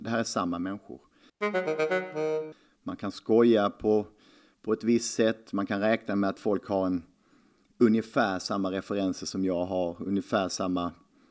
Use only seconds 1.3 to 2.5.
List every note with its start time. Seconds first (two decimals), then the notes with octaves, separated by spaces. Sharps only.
1.42 G#3
1.54 F#3
1.67 D#3
1.78 D#3
1.90 F#3
2.15 D#3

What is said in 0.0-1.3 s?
Det här är samma människor.